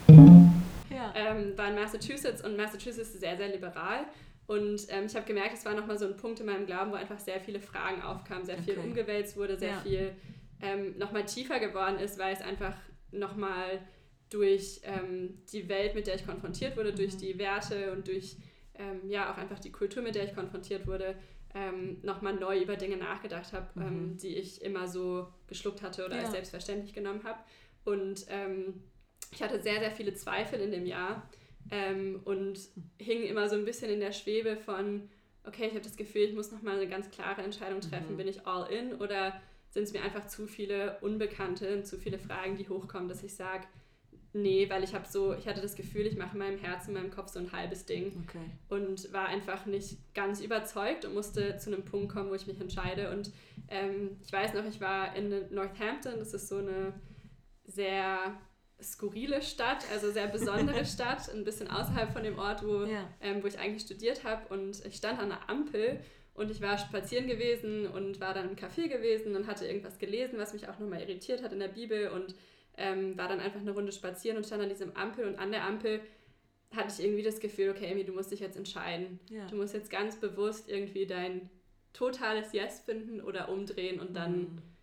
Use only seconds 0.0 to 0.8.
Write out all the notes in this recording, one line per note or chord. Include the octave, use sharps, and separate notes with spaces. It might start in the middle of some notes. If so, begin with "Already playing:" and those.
D#3
C#4
F3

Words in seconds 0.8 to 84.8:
Ja. Ähm, war in Massachusetts und Massachusetts ist sehr, sehr liberal. Und ähm, ich habe gemerkt, es war nochmal so ein Punkt in meinem Glauben, wo einfach sehr viele Fragen aufkamen, sehr viel umgewälzt wurde, sehr ja. viel ähm, nochmal tiefer geworden ist, weil es einfach nochmal durch ähm, die Welt, mit der ich konfrontiert wurde, mhm. durch die Werte und durch ähm, ja auch einfach die Kultur, mit der ich konfrontiert wurde, ähm, nochmal neu über Dinge nachgedacht habe, mhm. ähm, die ich immer so geschluckt hatte oder ja. als selbstverständlich genommen habe. Und ähm, ich hatte sehr, sehr viele Zweifel in dem Jahr ähm, und hing immer so ein bisschen in der Schwebe von, okay, ich habe das Gefühl, ich muss nochmal eine ganz klare Entscheidung treffen, mhm. bin ich all in oder sind es mir einfach zu viele Unbekannte und zu viele Fragen, die hochkommen, dass ich sage, Nee, weil ich habe so, ich hatte das Gefühl, ich mache in meinem Herzen, in meinem Kopf so ein halbes Ding okay. und war einfach nicht ganz überzeugt und musste zu einem Punkt kommen, wo ich mich entscheide. Und ähm, ich weiß noch, ich war in Northampton, das ist so eine sehr skurrile Stadt, also sehr besondere Stadt, ein bisschen außerhalb von dem Ort, wo, ja. ähm, wo ich eigentlich studiert habe. Und ich stand an einer Ampel und ich war spazieren gewesen und war dann im Café gewesen und hatte irgendwas gelesen, was mich auch nochmal irritiert hat in der Bibel und ähm, war dann einfach eine Runde spazieren und stand an diesem Ampel und an der Ampel hatte ich irgendwie das Gefühl, okay, Amy, du musst dich jetzt entscheiden. Ja. Du musst jetzt ganz bewusst irgendwie dein totales Yes finden oder umdrehen und dann,